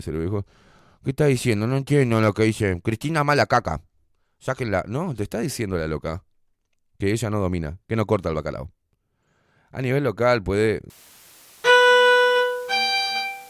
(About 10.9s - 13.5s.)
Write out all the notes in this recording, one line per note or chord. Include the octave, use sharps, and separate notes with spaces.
B4
G5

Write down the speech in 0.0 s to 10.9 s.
el cerebro. Dijo, ¿qué está diciendo? No entiendo lo que dice. Cristina mala caca. Sáquenla. No, te está diciendo la loca que ella no domina, que no corta el bacalao. A nivel local puede